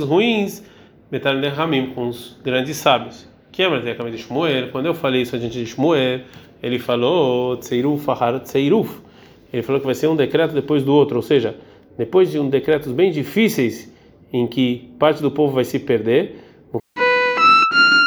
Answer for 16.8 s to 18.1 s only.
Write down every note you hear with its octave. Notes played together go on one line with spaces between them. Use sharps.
B4
E6
F6